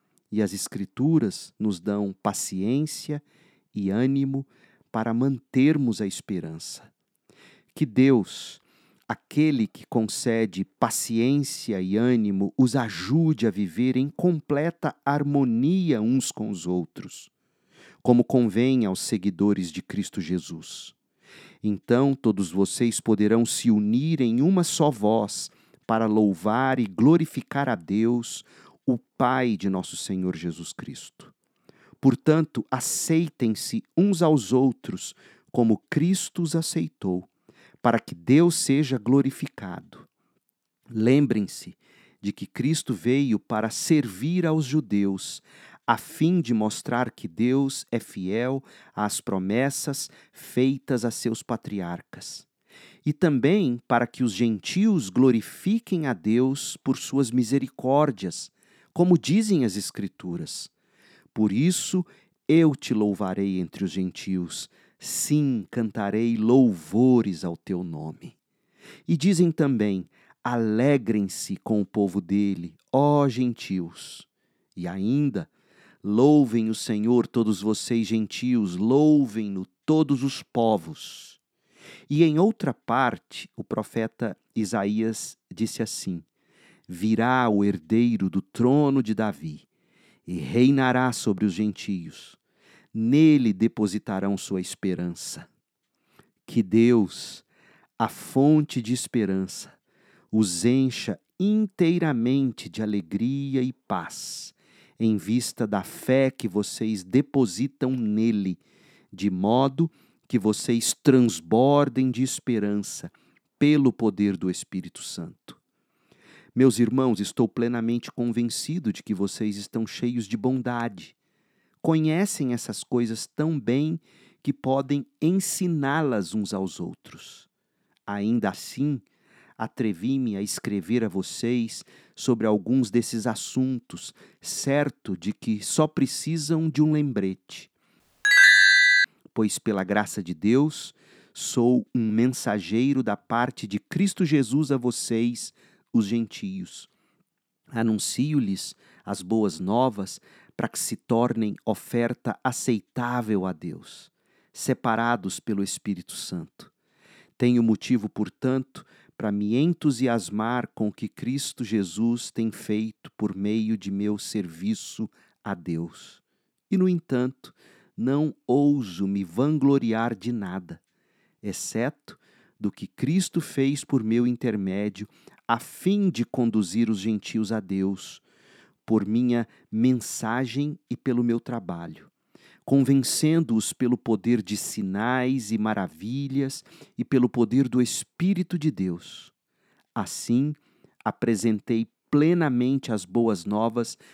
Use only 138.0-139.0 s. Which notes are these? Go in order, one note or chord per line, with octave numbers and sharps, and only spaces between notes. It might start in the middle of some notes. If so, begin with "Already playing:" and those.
G#6
B6
G6
A6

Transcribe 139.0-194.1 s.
pois, pela graça de Deus, sou um mensageiro da parte de Cristo Jesus a vocês, os gentios. Anuncio-lhes as boas novas para que se tornem oferta aceitável a Deus, separados pelo Espírito Santo. Tenho motivo, portanto, para me entusiasmar com o que Cristo Jesus tem feito por meio de meu serviço a Deus. E, no entanto, não ouso me vangloriar de nada, exceto do que Cristo fez por meu intermédio, a fim de conduzir os gentios a Deus, por minha mensagem e pelo meu trabalho, convencendo-os pelo poder de sinais e maravilhas e pelo poder do Espírito de Deus. Assim, apresentei plenamente as boas novas